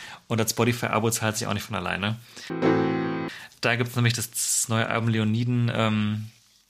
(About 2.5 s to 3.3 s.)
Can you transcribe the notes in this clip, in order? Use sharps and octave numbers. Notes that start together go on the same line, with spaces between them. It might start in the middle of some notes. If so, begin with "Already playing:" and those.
Already playing: A2 E3 C4 F#4
A2 E3 A3 C4 F#4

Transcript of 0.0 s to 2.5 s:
Und das Spotify-Abo zahlt sich auch nicht von alleine.